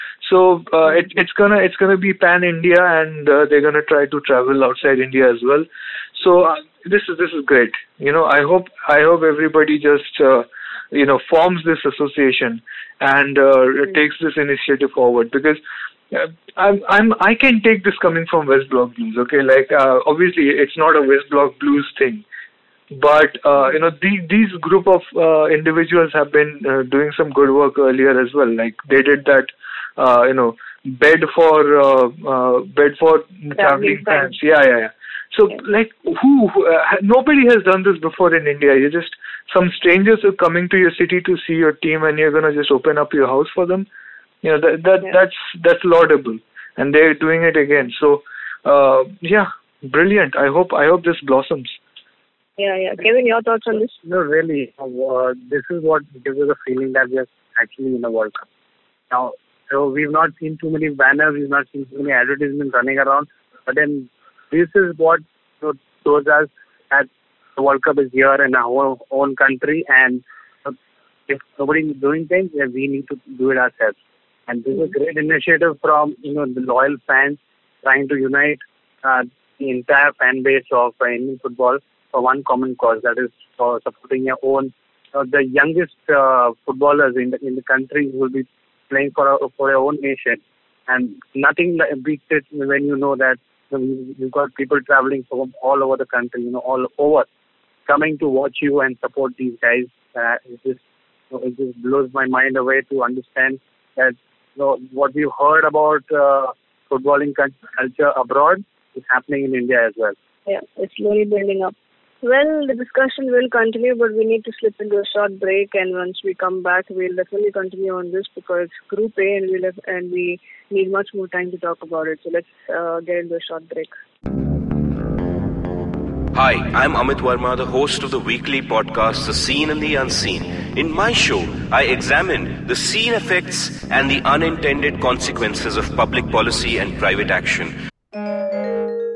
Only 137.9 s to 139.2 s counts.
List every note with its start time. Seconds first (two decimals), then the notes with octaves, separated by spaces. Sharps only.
138.13 G#3 D#5
138.26 D5
138.39 D5
138.52 G#3 C5
138.64 A#4
138.77 G#4
138.88 A#4
139.00 G#4